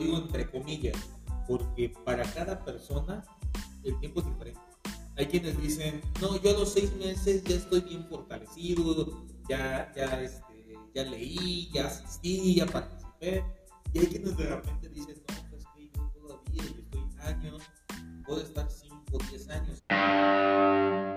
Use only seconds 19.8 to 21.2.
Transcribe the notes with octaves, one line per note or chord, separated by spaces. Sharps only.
G2